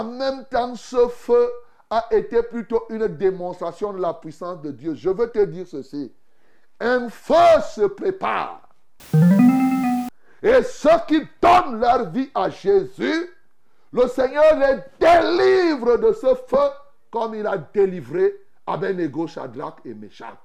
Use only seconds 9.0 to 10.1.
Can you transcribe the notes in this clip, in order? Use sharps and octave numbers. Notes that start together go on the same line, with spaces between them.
D#3
F3
G3
B3
C4
C4
C4
B3